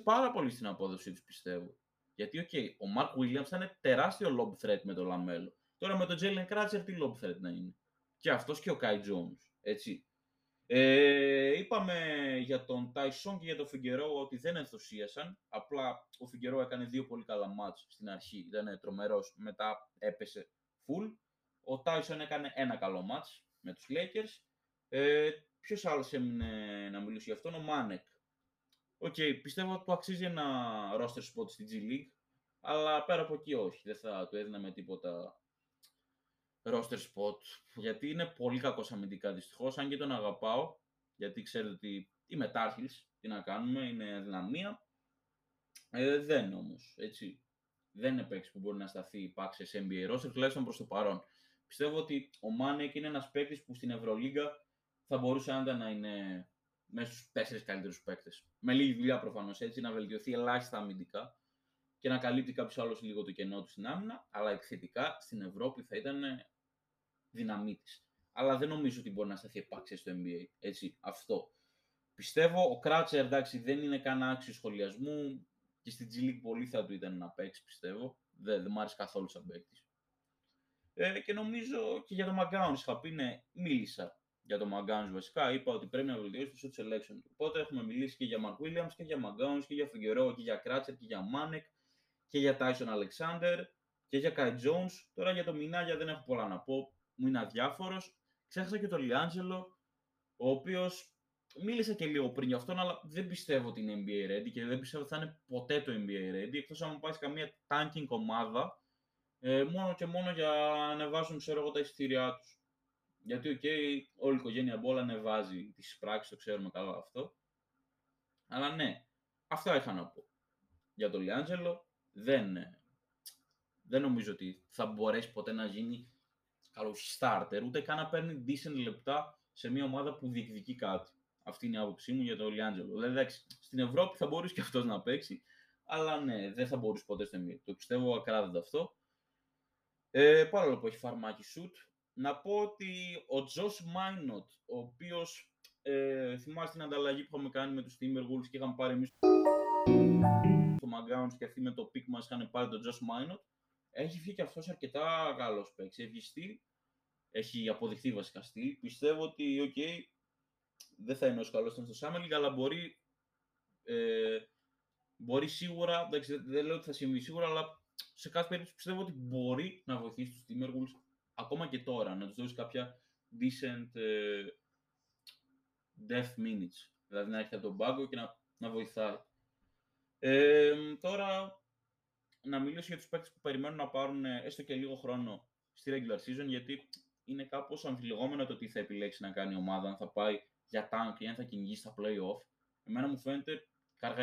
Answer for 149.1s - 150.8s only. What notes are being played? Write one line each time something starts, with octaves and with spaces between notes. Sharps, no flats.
D#4 F#4 G#4 D#6
D5 A#5
A#2 F3 B3 D4 D#4 F#4
A2 D5 F#5 A5
D#3 F#3 G3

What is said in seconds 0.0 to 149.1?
πάρα πολύ στην απόδοσή τους, πιστεύω. Γιατί, ok, okay, ο Mark Williams θα είναι τεράστιο lob threat με τον Λαμέλο. Τώρα με τον Jalen Crutcher τι lob threat να είναι; Και αυτός και ο Kai Jones, έτσι. Ε, είπαμε για τον Tyson και για τον Φιγκερόα ότι δεν ενθουσίασαν. Απλά ο Φιγκερόα έκανε δύο πολύ καλά μάτς στην αρχή. Ήταν τρομερός, μετά έπεσε full. Ο Tyson έκανε ένα καλό μάτς με τους Lakers. Ε, ποιος άλλος έμεινε να μιλήσει για αυτόν, ο Μάνεκ. Ok, okay, πιστεύω ότι του αξίζει ένα roster spot στη G League, αλλά πέρα από εκεί όχι. Δεν θα του έδινα με τίποτα roster spot, γιατί είναι πολύ κακός αμυντικά δυστυχώς, αν και τον αγαπάω, γιατί ξέρετε ότι είμαι Tar Heels, τι να κάνουμε, είναι αδυναμία. Ε, δεν όμως, έτσι. Δεν είναι παίκτης που μπορεί να σταθεί πάξη σε NBA roster, τουλάχιστον προς το παρόν. Πιστεύω ότι ο Μάνεκ είναι ένας παίκτης που στην Ευρωλίγκα θα μπορούσε άντα να είναι μέσα στους τέσσερις καλύτερους παίκτες. Με λίγη δουλειά προφανώς έτσι, να βελτιωθεί ελάχιστα αμυντικά και να καλύπτει κάποιος άλλος λίγο το κενό του στην άμυνα, αλλά επιθετικά στην Ευρώπη θα ήταν δυναμίτη. Αλλά δεν νομίζω ότι μπορεί να σταθεί επάξια στο NBA. Έτσι, αυτό. Πιστεύω ο Κράτσερ εντάξει δεν είναι καν άξιο σχολιασμού και στην G League πολύ θα του ήταν να παίξει πιστεύω. Δεν, δεν μου άρεσε καθόλου σαν παίκτης. Ε, και νομίζω και για τον Μαγκάουν είχα πει, ναι, μίλησα για τον Μαγκάουν βασικά. Είπα ότι πρέπει να βελτιώσει το shoot selection του. Οπότε έχουμε μιλήσει και για Mark Williams και για Μαγκάουν και για Φιγκερό και για Κράτσερ και για Μάνεκ και για Tyson Alexander και για Kai Jones. Τώρα για το Μινάγια δεν έχω πολλά να πω μου είναι αδιάφορος. Ξέχασα και τον Λιάντζελο, ο οποίος μίλησα και λίγο πριν για αυτόν, αλλά δεν πιστεύω ότι είναι NBA ready και δεν πιστεύω ότι θα είναι ποτέ το NBA ready, εκτός αν μου πάει καμία tanking ομάδα, ε, μόνο και μόνο για να ανεβάσουν ξέρω εγώ, τα εισιτήριά τους. Γιατί, ok, okay, όλη η οικογένεια Μπολ ανεβάζει τις πράξεις, το ξέρουμε καλά αυτό. Αλλά ναι, αυτά είχα να πω. Για τον Λιάντζελο δεν, δεν νομίζω ότι θα μπορέσει ποτέ να γίνει καλός starter, ούτε καν να παίρνει decent λεπτά σε μια ομάδα που διεκδικεί κάτι. Αυτή είναι η άποψή μου για τον Λιάντζελο. Δηλαδή, στην Ευρώπη θα μπορούσε και αυτός να παίξει, αλλά ναι, δεν θα μπορούσε ποτέ στο NBA. Το πιστεύω ακράδαντα αυτό. Ε, παρόλο που έχει φαρμάκι shoot, να πω ότι ο Τζος Μάινοτ, ο οποίος ε, θυμάστε την ανταλλαγή που είχαμε κάνει με τους Timberwolves και είχαμε πάρει εμείς